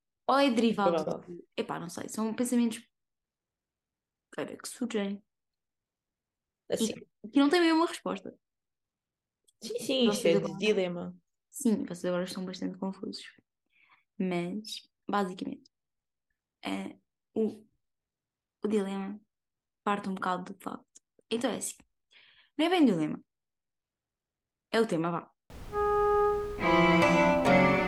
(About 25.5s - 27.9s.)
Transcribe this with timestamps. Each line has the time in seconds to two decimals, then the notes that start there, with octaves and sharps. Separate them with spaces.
25.71 G#4
26.58 E3 F3 E4
27.02 C4 D4
27.45 C#3 F#3 A#3 D4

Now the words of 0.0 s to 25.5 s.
Ou é derivado de. Epá, não sei, são pensamentos cara, que surgem e Assim, que, que não têm mesmo uma resposta. sim, sim, isto Vocês é de agora. dilema. Sim, vocês agora estão bastante confusos. Mas, basicamente, é, o, o dilema parte um bocado do facto. Então é assim. Não é bem dilema. É o tema, vá.